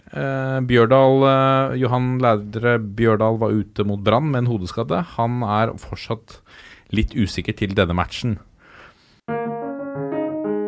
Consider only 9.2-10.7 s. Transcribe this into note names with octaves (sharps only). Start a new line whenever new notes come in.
A#3
A#3
C#4
C#4
C#3
D#4
D#4
G#3